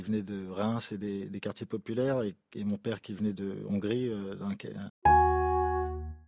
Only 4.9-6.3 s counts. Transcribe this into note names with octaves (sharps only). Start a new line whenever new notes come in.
D#2 F#4 G#5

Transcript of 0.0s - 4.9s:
venait de Reims et des, des quartiers populaires, et, et, mon père qui venait de Hongrie, dans un,